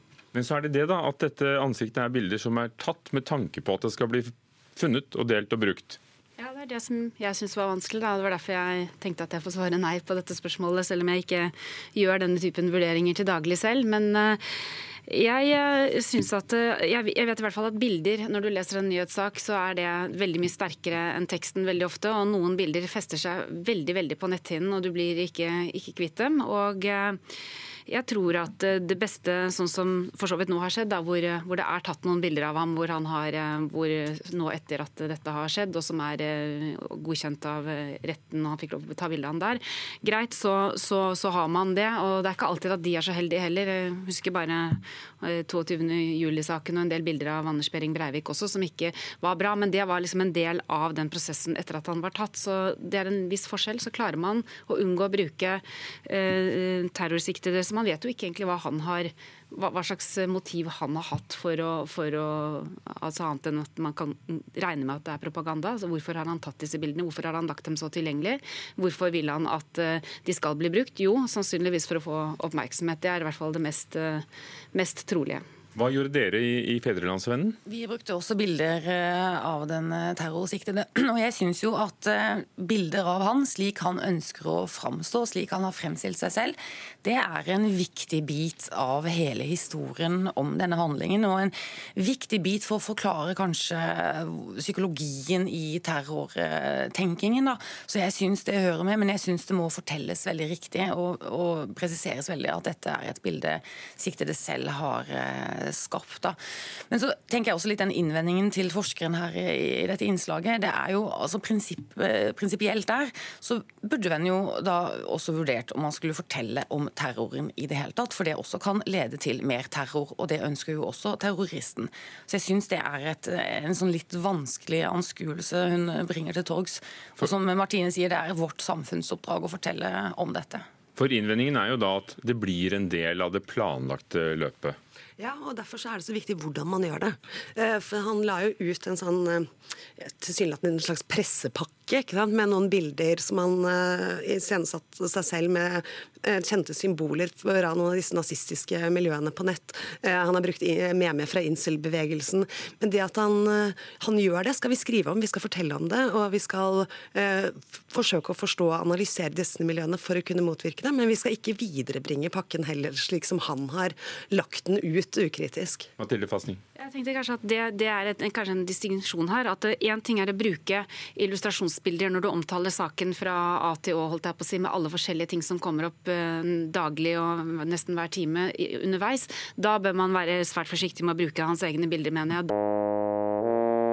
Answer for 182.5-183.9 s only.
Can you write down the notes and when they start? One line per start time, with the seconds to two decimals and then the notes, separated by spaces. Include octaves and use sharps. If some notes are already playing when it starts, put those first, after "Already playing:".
Already playing: G#2
183.42 A#2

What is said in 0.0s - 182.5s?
Men så er det det da, at dette ansiktet er bilder som er tatt med tanke på at det skal bli funnet og delt og brukt. Ja, Det er det som jeg syns var vanskelig. Da. Det var derfor jeg tenkte at jeg får svare nei på dette spørsmålet, selv om jeg ikke gjør denne typen vurderinger til daglig selv. Men uh, jeg synes at jeg vet i hvert fall at bilder, når du leser en nyhetssak, så er det veldig mye sterkere enn teksten veldig ofte. Og noen bilder fester seg veldig veldig på netthinnen, og du blir ikke, ikke kvitt dem. Og jeg tror at det beste, sånn som for så vidt nå har skjedd, da, hvor, hvor, det er tatt noen bilder av ham hvor han har, hvor nå etter at dette har skjedd, og som er godkjent av retten, og han fikk lov til å ta bilde av ham der, greit, så, så, så, har man det. Og det er ikke alltid at de er så heldige heller. Jeg husker bare 22. juli-saken og en del bilder av Anders Behring Breivik også, som ikke var bra. Men det var liksom en del av den prosessen etter at han var tatt. Så det er en viss forskjell. Så klarer man å unngå å bruke eh, terrorsiktede man vet jo ikke egentlig hva han har hva, hva slags motiv han har hatt for å, for å, altså Annet enn at man kan regne med at det er propaganda. altså Hvorfor har han tatt disse bildene? Hvorfor har han lagt dem så tilgjengelig? Hvorfor vil han at uh, de skal bli brukt? Jo, sannsynligvis for å få oppmerksomhet. Det er i hvert fall det mest, uh, mest trolige. Hva gjorde dere i, i Fedrelandsvennen? Vi brukte også bilder eh, av den terrorsiktede. Og jeg syns jo at bilder av han, slik han ønsker å framstå, slik han har fremstilt seg selv, det er en viktig bit av hele historien om denne handlingen. Og en viktig bit for å forklare kanskje psykologien i terrortenkingen. Da. Så jeg syns det hører med, men jeg syns det må fortelles veldig riktig og, og, presiseres veldig at dette er et bilde siktede selv har skapt. Da. Men så tenker jeg også litt den innvendingen til forskeren her i, i dette innslaget. Det er jo altså prinsipp, eh, prinsipielt der, så burde en jo da også vurdert om man skulle fortelle om terroren i det hele tatt, for det også kan lede til mer terror. Og det ønsker jo også terroristen. Så jeg syns det er et, en sånn litt vanskelig anskuelse hun bringer til torgs. For som Martine sier, det er vårt samfunnsoppdrag å fortelle om dette. For innvendingen er jo da at det blir en del av det planlagte løpet. Ja, og derfor er det så viktig hvordan man gjør det. Eh, for han la jo ut en sånn eh, tilsynelatende en slags pressepakke ikke sant? med noen bilder som han uh, iscenesatte seg selv med kjente symboler fra noen av disse nazistiske miljøene på nett. Han har brukt meme fra incel-bevegelsen. Men det at han, han, gjør det, skal vi skrive om, vi skal fortelle om det. Og vi skal forsøke å forstå og analysere disse miljøene for å kunne motvirke det. Men vi skal ikke viderebringe pakken heller, slik som han har lagt den ut ut ukritisk. Mathilde Fasting. Jeg tenkte kanskje at Det, det er et, kanskje en distinksjon her. at Én ting er å bruke illustrasjonsbilder når du omtaler saken fra A til Å, holdt jeg på å si, med alle forskjellige ting som kommer opp eh, daglig og nesten hver time underveis. Da bør man være svært forsiktig med å bruke hans egne bilder, mener jeg.